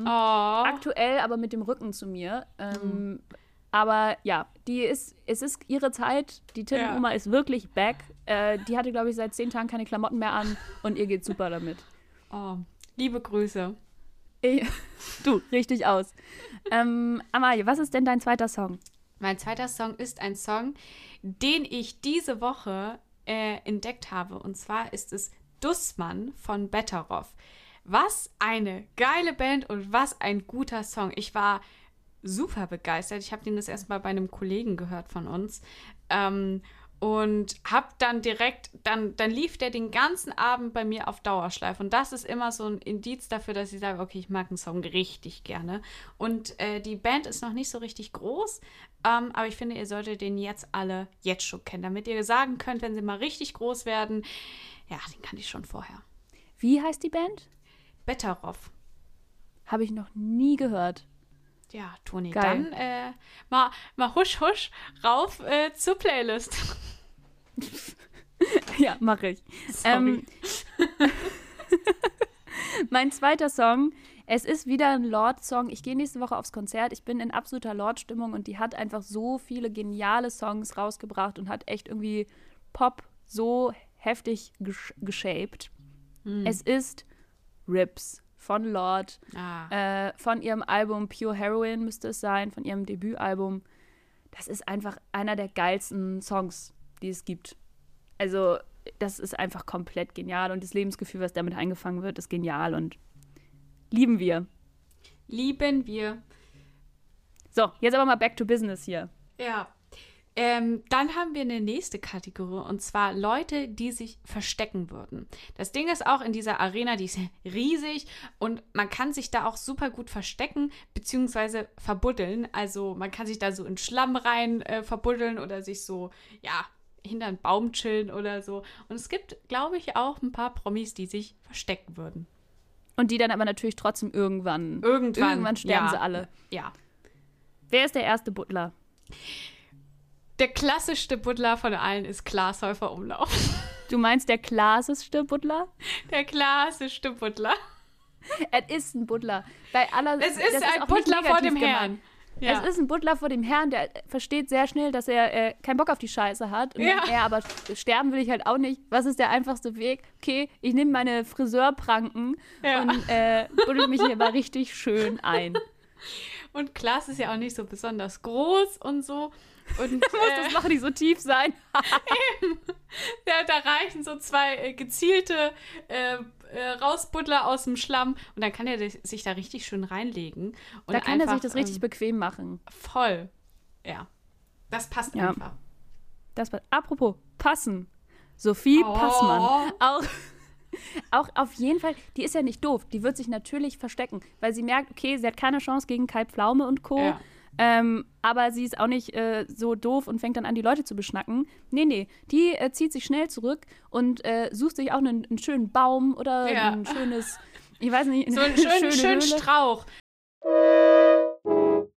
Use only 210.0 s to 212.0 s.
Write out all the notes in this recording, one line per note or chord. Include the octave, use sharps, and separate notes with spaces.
E4 B4 C#5 D#5
D2 G2 E4 G#4